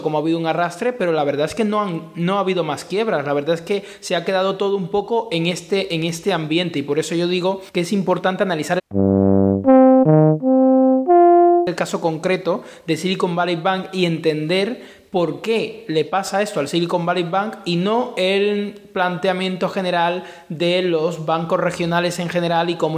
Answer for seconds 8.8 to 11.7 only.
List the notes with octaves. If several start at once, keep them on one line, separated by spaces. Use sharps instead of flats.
G2
C4
D#3
C4
F4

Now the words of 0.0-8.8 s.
como ha habido un arrastre, pero la verdad es que no, han, no ha habido más quiebras, la verdad es que se ha quedado todo un poco en este, en este este ambiente. Y por eso yo digo que es importante analizar